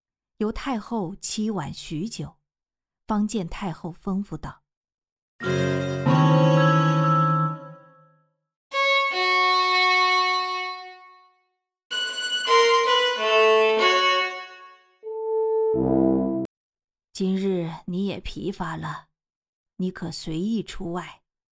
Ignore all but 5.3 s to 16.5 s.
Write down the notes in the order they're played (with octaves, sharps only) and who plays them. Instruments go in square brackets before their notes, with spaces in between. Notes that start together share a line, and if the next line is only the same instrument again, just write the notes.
[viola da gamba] F#2 C#3 C5 [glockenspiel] F6 A#6
[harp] D#3 C4 [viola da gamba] E3 C#4 C#5 [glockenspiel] A5 B5 C#6
[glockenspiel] E6 G#6
E6
[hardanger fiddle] C#5
F#4
[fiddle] F#6
A#4 C6
B4 F#6
A3 A4
F#4 C#5
[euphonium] A4
[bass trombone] C2 [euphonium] E4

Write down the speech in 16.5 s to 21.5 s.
：“今日你也疲乏了，你可随意出外，